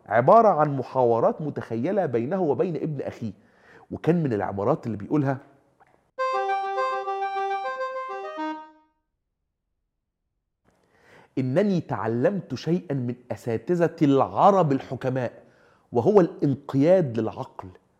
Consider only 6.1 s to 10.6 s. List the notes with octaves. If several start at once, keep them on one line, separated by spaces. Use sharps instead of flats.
C5
G4
G5
G4
C5
G4
G4
G5
G4
G5
C5
C5
C5
G4
D#5
D#4